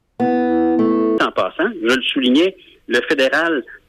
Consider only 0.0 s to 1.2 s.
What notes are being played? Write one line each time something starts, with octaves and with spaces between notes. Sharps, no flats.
B3 E4
E4
A3 E5